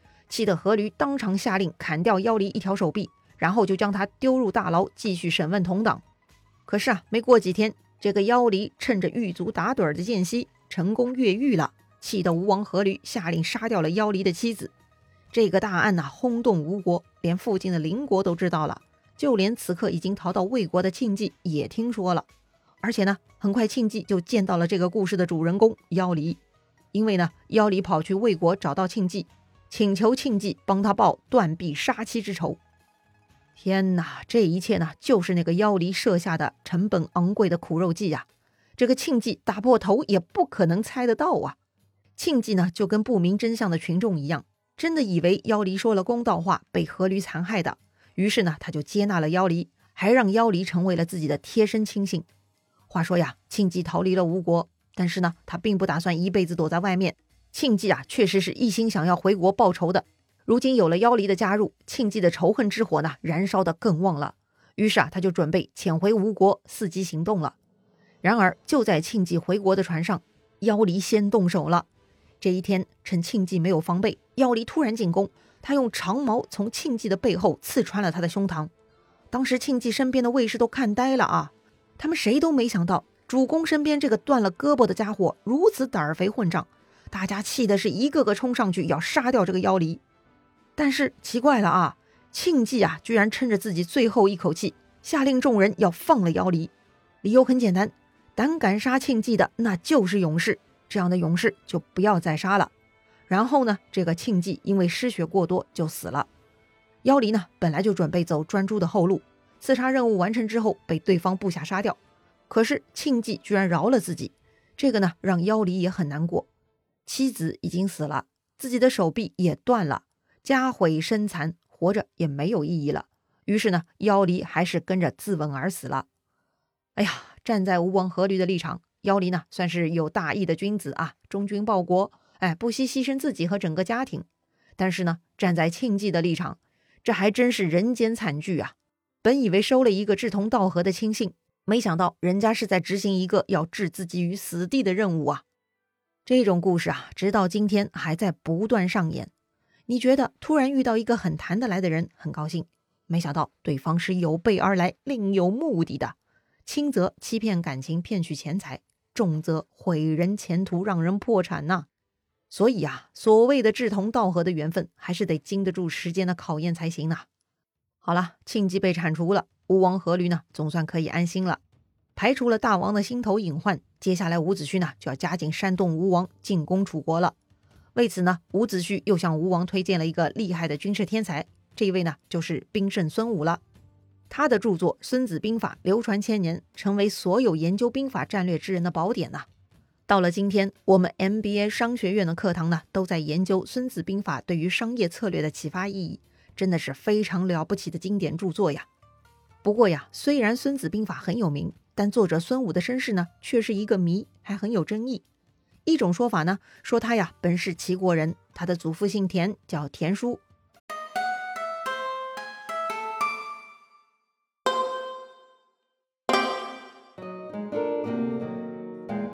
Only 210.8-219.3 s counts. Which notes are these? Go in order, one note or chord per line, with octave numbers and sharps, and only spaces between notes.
D#5
F#5
E5
C5
G#5
E5
A4
D6
C5
C4 G4
F#3 D#5
G#3 D#4
D4 F4 A4 A#4
D2 C3 F3 A#3 F#4 D5
D#3 F#3 A#3
E2 A#2 G#3 F5 G5